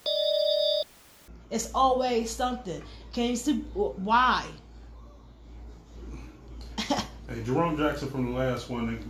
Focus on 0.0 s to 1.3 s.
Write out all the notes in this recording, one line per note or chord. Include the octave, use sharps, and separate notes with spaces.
D5 D#5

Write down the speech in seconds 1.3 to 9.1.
It's always something. Can you see why? Hey, Jerome Jackson from the last one.